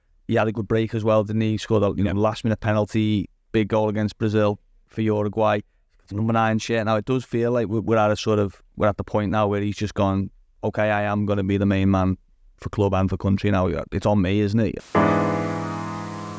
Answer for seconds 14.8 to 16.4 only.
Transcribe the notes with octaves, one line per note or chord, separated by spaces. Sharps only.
G#2 E3 G#3 B3 D4